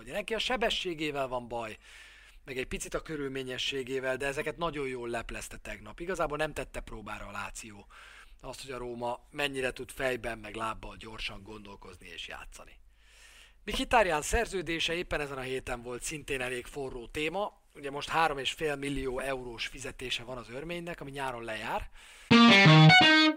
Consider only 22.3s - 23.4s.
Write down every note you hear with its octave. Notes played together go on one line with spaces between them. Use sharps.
A#3
G3
D#3
F#5
D#4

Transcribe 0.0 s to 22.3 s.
Ugye neki a sebességével van baj, meg egy picit a körülményességével, de ezeket nagyon jól leplezte tegnap. Igazából nem tette próbára a Láció azt, hogy a Róma mennyire tud fejben, meg lábbal gyorsan gondolkozni és játszani. Mikitárján szerződése éppen ezen a héten volt szintén elég forró téma. Ugye most 3,5 millió eurós fizetése van az örménynek, ami nyáron lejár